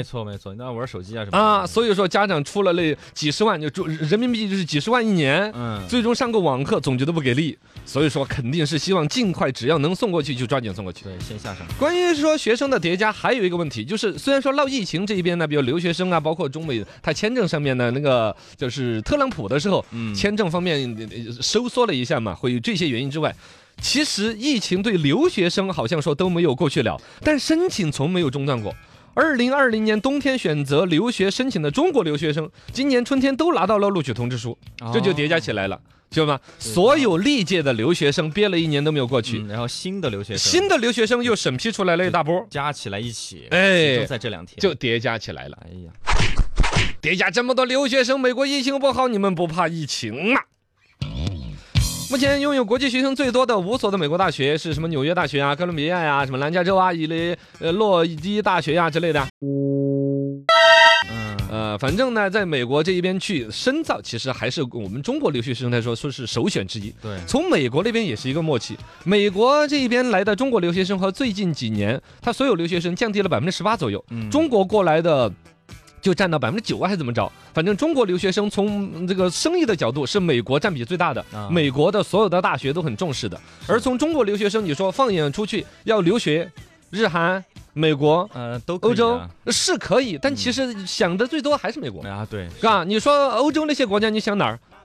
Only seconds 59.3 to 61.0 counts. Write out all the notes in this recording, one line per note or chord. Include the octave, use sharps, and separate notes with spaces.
C#3
E5 A#5 G6 A#6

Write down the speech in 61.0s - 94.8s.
嗯，呃，反正呢，在美国这一边去深造，其实还是我们中国留学生来说，说是首选之一。对，从美国那边也是一个默契，美国这一边来的中国留学生和最近几年他所有留学生降低了百分之十八左右，嗯中国过来的。就占到百分之九啊还是怎么着？反正中国留学生从这个生意的角度是美国占比最大的，啊美国的所有的大学都很重视的。而从中国留学生，你说放眼出去要留学，日韩、美国、呃都欧洲啊是可以，但其实想的最多还是美国。啊，对，是吧，你说欧洲那些国家，你想哪儿？